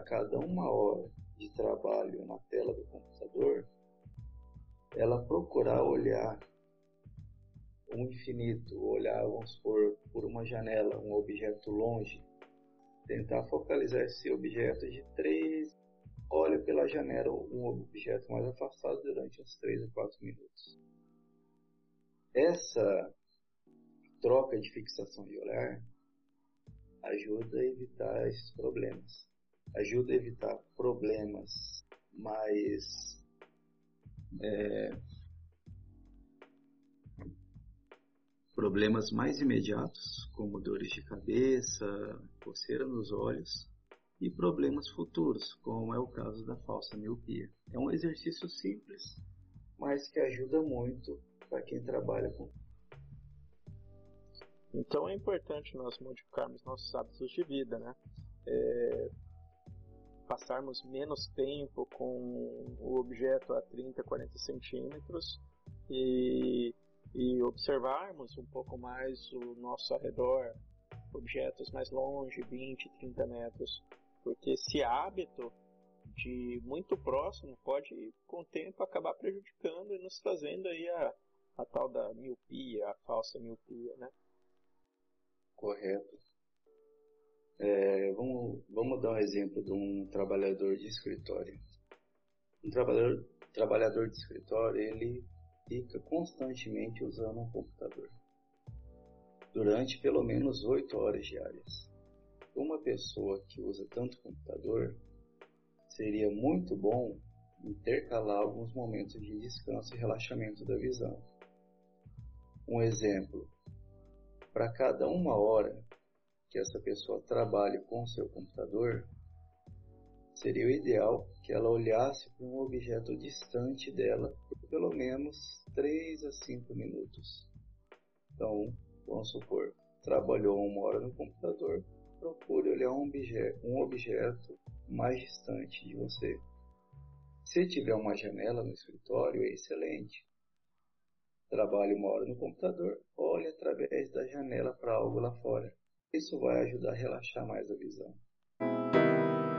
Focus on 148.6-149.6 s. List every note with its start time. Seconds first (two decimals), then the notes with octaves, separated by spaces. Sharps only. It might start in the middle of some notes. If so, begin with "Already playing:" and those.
Already playing: B2 G#3 C4 E4
148.93 C3 D#3 G3 B3 D#4 E4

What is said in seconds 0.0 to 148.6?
cada uma hora de trabalho na tela do computador, ela procurar olhar o infinito, olhar, vamos supor, por uma janela, um objeto longe, tentar focalizar esse objeto de 3 olha pela janela um objeto mais afastado durante uns 3 a 4 minutos. Essa troca de fixação de olhar ajuda a evitar esses problemas. Ajuda a evitar problemas mais é, problemas mais imediatos, como dores de cabeça, coceira nos olhos, e problemas futuros, como é o caso da falsa miopia. É um exercício simples, mas que ajuda muito para quem trabalha com. Então é importante nós modificarmos nossos hábitos de vida, né? é, passarmos menos tempo com o objeto a 30, 40 centímetros e, e observarmos um pouco mais o nosso arredor, objetos mais longe, 20, 30 metros, porque esse hábito de muito próximo pode, com o tempo, acabar prejudicando e nos trazendo aí a, a tal da miopia, a falsa miopia, né? Correto. É, vamos, vamos dar um exemplo de um trabalhador de escritório. Um trabalhador, trabalhador de escritório, ele fica constantemente usando um computador durante pelo menos 8 horas diárias. Uma pessoa que usa tanto computador seria muito bom intercalar alguns momentos de descanso e relaxamento da visão. Um exemplo: para cada uma hora que essa pessoa trabalhe com seu computador, seria o ideal que ela olhasse para um objeto distante dela por pelo menos 3 a 5 minutos. Então, vamos supor, trabalhou uma hora no computador, procure olhar um objeto, um objeto mais distante de você. Se tiver uma janela no escritório, é excelente. Trabalhe uma hora no computador, olhe através da janela para algo lá fora. Isso vai ajudar a relaxar mais a visão.